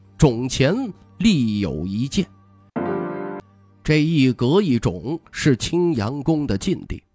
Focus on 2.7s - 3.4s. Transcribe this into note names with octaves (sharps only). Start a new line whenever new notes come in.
G2 D3 F3 F4
G4